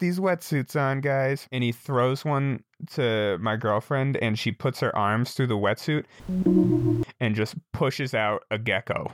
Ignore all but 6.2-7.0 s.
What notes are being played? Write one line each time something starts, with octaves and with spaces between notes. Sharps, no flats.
F#3
F#3 D#4 F4
B2
A#2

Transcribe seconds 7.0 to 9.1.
and just pushes out a gecko.